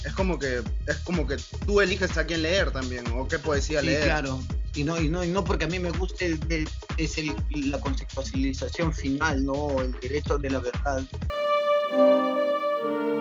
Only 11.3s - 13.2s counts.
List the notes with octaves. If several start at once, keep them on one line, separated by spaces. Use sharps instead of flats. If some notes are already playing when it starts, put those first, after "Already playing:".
Already playing: D5
G3 C4 D#4 D5
D5
D3 A3 D4 A#4